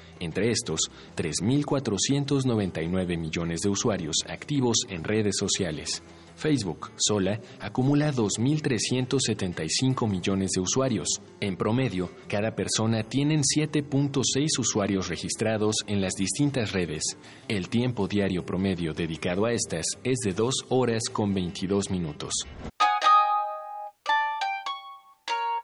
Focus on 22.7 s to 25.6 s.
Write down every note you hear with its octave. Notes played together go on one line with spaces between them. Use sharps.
C#5 F#5 G#5 D#6
D#5 G5 G#5 D#6
D5 A5
G5
C#6
A#4 C#5